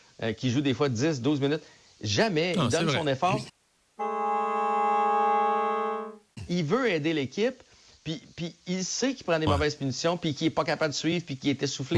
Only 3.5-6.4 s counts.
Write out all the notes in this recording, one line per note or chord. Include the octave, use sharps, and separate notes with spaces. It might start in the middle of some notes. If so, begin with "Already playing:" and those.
G#3 A3 G#4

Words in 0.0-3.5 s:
euh, qui joue des fois 10, 12 minutes? Jamais. il donne son effort.